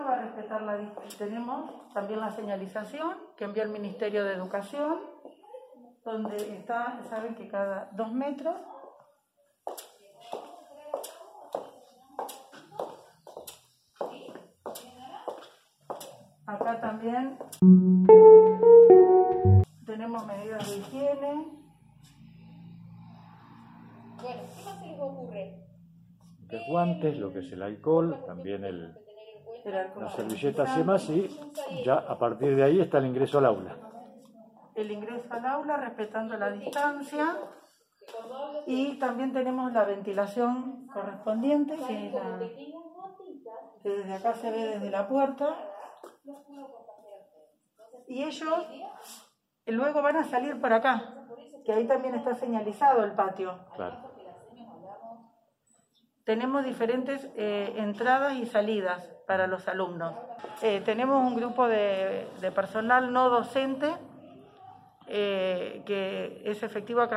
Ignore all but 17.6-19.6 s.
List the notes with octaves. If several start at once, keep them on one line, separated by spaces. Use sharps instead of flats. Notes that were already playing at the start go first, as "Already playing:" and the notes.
F#3
A4
A#4
F#4
G2